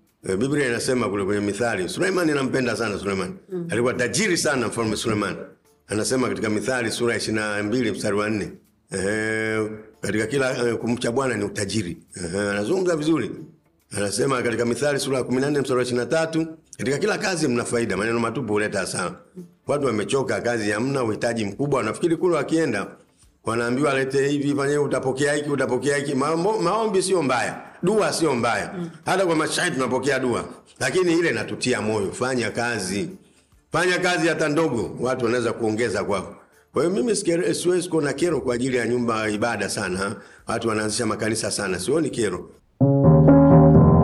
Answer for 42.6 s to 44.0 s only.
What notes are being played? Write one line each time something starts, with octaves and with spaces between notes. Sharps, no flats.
C#3
D#2
C#4
D#2
F1